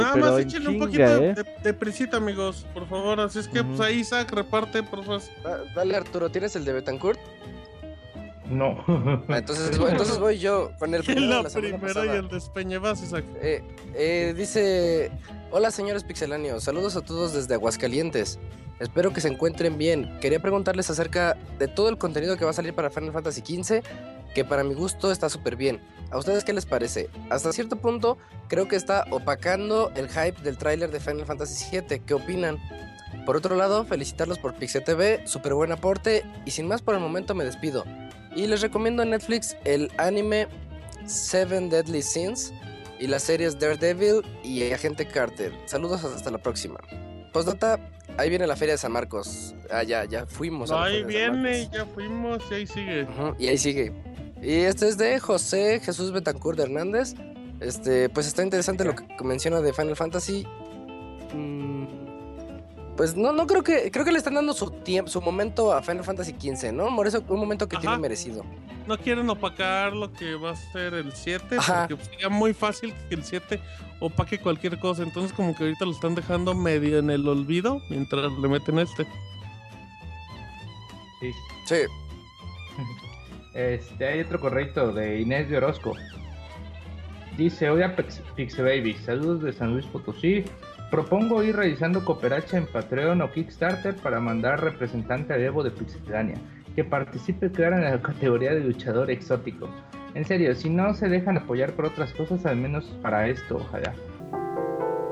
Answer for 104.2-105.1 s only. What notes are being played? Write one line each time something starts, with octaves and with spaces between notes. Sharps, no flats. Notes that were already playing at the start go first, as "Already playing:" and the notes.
Already playing: F2 C#3 E3 E4 F#4
F4 G4
E3 A#4 C5
A4 B4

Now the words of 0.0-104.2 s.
Nada Pero más en échenle un poquito ¿eh? de, de prisita, amigos, por favor. Así es que, pues ahí Isaac reparte, por favor. Da- Dale Arturo, ¿tienes el de Betancourt? No. Ah, Entonces, voy- entonces voy yo con el primero La la primera y el despeñebas, Isaac. Eh, eh, dice, hola señores pixeláneos, saludos a todos desde Aguascalientes. Espero que se encuentren bien. Quería preguntarles acerca de todo el contenido que va a salir para Final Fantasy XV, que para mi gusto está súper bien. ¿A ustedes qué les parece? Hasta cierto punto creo que está opacando el hype del tráiler de Final Fantasy VII. ¿Qué opinan? Por otro lado, felicitarlos por Pixel TV, súper buen aporte y sin más por el momento me despido. Y les recomiendo en Netflix el anime Seven Deadly Sins y las series Daredevil y Agente Carter. Saludos hasta la próxima. Postdata, ahí viene la Feria de San Marcos. Ah, ya, ya fuimos. a la Ahí Feria viene, ya fuimos y ahí sigue. Y ahí sigue. Y este es de José Jesús Betancourt Hernández. Este, pues está interesante lo que menciona de Final Fantasy. Mm, Pues no, no creo que. Creo que le están dando su tiempo, su momento a Final Fantasy XV, ¿no? Por eso un momento que Ajá. tiene merecido. No quieren opacar lo que va a ser el 7, Ajá. porque sería muy fácil que el 7 opaque cualquier cosa. Entonces, como que ahorita lo están dejando medio en el olvido mientras le meten este. Sí. Sí. Este, hay otro correcto de Inés de Orozco. Dice, hola Pix- Pixebaby, saludos de San Luis Potosí. Propongo ir realizando cooperacha en Patreon o Kickstarter para mandar representante a Evo de Pixelania, que participe claro en la categoría de luchador exótico. En serio, si no se dejan apoyar por otras cosas, al menos para esto, ojalá.